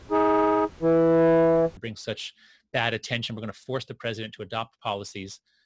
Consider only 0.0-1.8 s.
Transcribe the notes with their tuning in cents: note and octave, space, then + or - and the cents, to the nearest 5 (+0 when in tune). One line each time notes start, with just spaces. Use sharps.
D#4 +30 G#4 +0
E3 +0 E4 +0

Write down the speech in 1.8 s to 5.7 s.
bring such bad attention. We're going to force the president to adopt policies